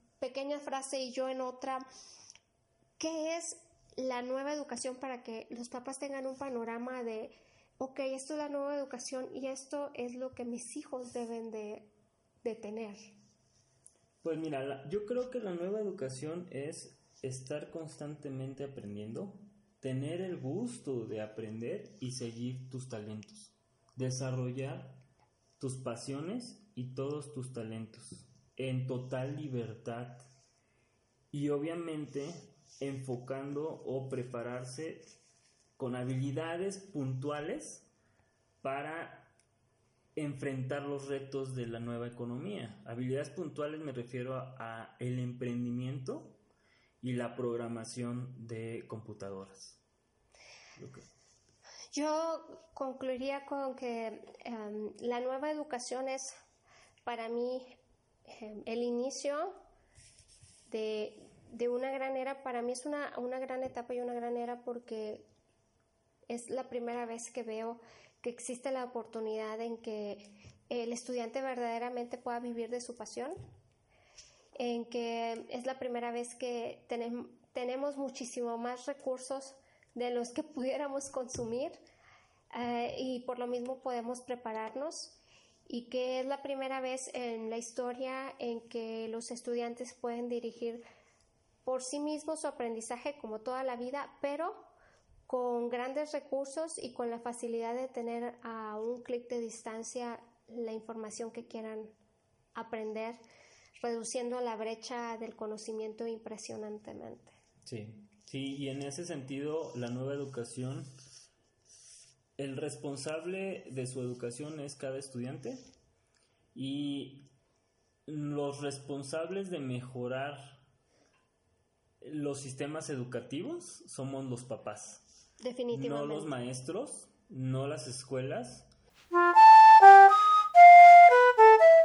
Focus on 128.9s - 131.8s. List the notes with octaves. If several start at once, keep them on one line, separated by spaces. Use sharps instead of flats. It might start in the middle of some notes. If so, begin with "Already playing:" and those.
F4
A5
G4
D#6
F5
B4
A4
E5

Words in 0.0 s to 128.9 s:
pequeña frase y yo en otra, ¿qué es la nueva educación para que los papás tengan un panorama de, ok, esto es la nueva educación y esto es lo que mis hijos deben de, de tener? Pues mira, yo creo que la nueva educación es estar constantemente aprendiendo, tener el gusto de aprender y seguir tus talentos, desarrollar tus pasiones y todos tus talentos en total libertad y obviamente enfocando o prepararse con habilidades puntuales para enfrentar los retos de la nueva economía. Habilidades puntuales me refiero a, el emprendimiento y la programación de computadoras. Yo concluiría con que em, la nueva educación es para mí em, el inicio de, de, una gran era. Para mí es una, una gran etapa y una gran era porque es la primera vez que veo que existe la oportunidad en que el estudiante verdaderamente pueda vivir de su pasión, en que es la primera vez que tenemos muchísimo más recursos de los que pudiéramos consumir eh, y por lo mismo podemos prepararnos y que es la primera vez en la historia en que los estudiantes pueden dirigir por sí mismos su aprendizaje como toda la vida, pero con grandes recursos y con la facilidad de tener a un clic de distancia la información que quieran aprender, reduciendo la brecha del conocimiento impresionantemente. Sí, sí, y en ese sentido la nueva educación, el responsable de su educación es cada estudiante y los responsables de mejorar los sistemas educativos somos los papás. No los maestros, no las escuelas,